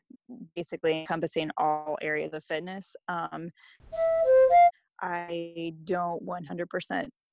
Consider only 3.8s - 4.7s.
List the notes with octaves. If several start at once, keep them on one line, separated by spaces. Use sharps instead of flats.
E5
C5
F5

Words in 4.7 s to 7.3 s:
I don't 100%